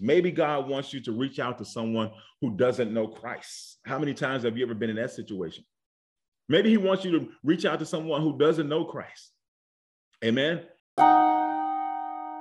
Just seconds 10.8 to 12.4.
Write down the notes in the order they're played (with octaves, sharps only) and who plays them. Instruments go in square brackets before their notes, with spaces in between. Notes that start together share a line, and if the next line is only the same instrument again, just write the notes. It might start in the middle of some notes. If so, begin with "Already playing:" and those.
[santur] D#4 F#5 G5